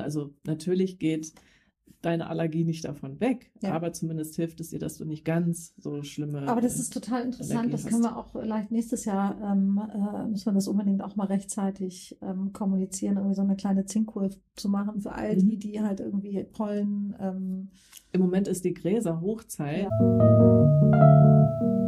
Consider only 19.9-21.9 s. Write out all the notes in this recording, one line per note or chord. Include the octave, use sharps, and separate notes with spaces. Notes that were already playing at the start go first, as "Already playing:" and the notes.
Already playing: A2 E5
F#3 A#3
A2 D#5
F#3 A#3
D3
F#3 A3
F5
D3 E5
F#3 A3
A#2
G3 A#3